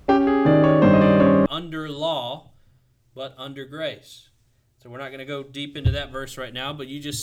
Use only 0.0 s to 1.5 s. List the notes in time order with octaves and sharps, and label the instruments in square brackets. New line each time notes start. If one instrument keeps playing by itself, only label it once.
[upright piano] C#4 [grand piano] G4
[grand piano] G#4
[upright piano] D#3 [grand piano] D5
[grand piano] C#5
[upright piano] G2 [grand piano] C5
[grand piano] D#5
D5
[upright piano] C#4 [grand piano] C#5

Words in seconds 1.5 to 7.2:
under law, but under grace. So we're not going to go deep into that verse right now, but you just